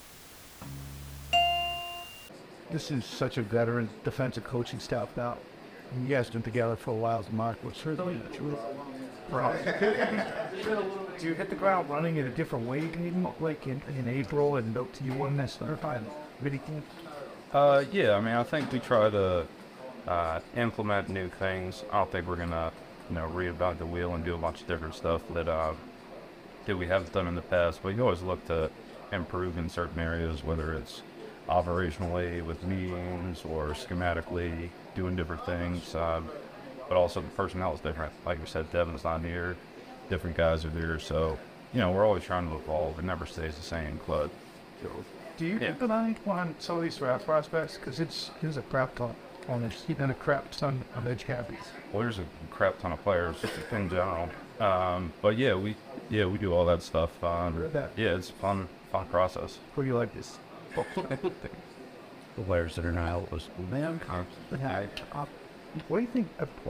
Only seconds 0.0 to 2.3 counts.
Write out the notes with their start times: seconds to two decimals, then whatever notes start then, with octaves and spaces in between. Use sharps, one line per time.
0.62 C#2
1.33 F4 F7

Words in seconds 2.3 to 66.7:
this is such a veteran defensive coaching staff now. You guys been together for a while, so Mark. What's certainly the truth. Do you hit the ground running in a different way, Hayden? Like in, in April and up to you won this time? Really think Uh, yeah, I mean, I think we try to uh, implement new things. I don't think we're gonna, you know, reinvent the wheel and do a bunch of different stuff that uh, that we haven't done in the past. But you always look to improve in certain areas, whether it's operationally with meetings or schematically doing different things. Um, but also the personnel is different. Like you said, Devin's not here. Different guys are there, so you know we're always trying to evolve. It never stays the same. But Do you Yeah. keep an eye on some of these draft prospects? Because it's there's a crap ton on this, and a crap ton of edge cabbies. Well, there's a crap ton of players in general. Um, but yeah, we yeah we do all that stuff. Um, that. yeah, it's a fun fun process. What do you like this? The players that are now was man. What do you think a